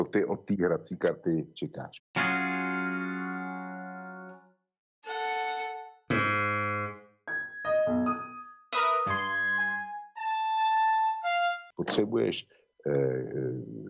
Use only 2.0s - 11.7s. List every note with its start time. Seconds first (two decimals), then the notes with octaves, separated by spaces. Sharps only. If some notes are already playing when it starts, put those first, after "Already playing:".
2.16 F#3 C#4 F4 F#4 G#4
5.04 A4 F#5
6.10 G#2
7.28 G#6
7.65 D#5
7.87 B1
8.06 D#6
8.73 A#4 B4 E5 D#6
9.06 G2 C6 G#6
9.58 G#5
10.17 A5
11.23 F5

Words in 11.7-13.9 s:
Potřebuješ eh,